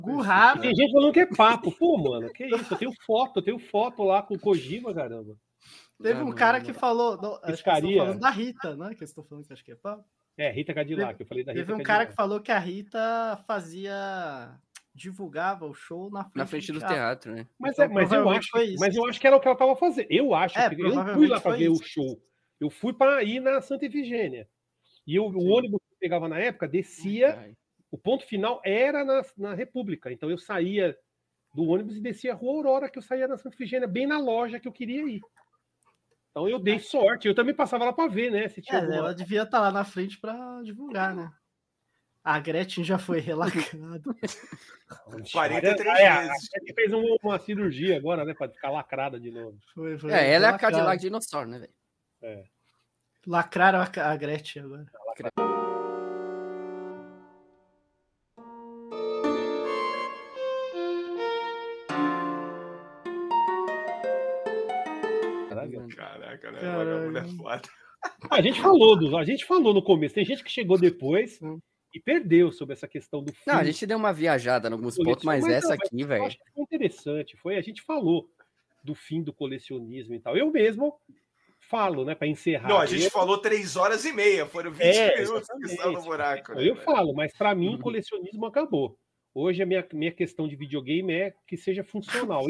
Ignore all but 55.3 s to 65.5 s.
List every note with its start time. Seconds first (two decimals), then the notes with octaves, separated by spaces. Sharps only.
55.37 F#3 D4 G4 A#4 F5 D#6
58.37 A#3
58.91 F3 A4 D5 D#5
59.24 D4 A#4 C#5
59.65 C5 C#5 C6
60.34 C5
60.74 F4
61.18 A#4
61.89 D3 F3 C4 D4 F4 F#4
63.05 F4
63.31 A#5
63.48 F#4
63.68 D#5
63.88 F5
64.03 C5
64.46 A4
64.69 F#5
64.86 D#4
65.03 A4
65.22 F4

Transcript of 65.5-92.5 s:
Caraca, né? A mulher foda. A gente falou, do, a gente falou no começo. Tem gente que chegou depois hum. e perdeu sobre essa questão do Não, a gente deu uma viajada em alguns pontos, mas, mas essa não, aqui, velho. Foi interessante. Foi, a gente falou do fim do colecionismo e tal. Eu mesmo falo, né, para encerrar. Não, a gente eu... falou três horas e meia, foram 20 é, minutos que estão no buraco. Né, eu falo, mas para mim, o uhum. colecionismo acabou. Hoje a minha, minha questão de videogame é que seja funcional.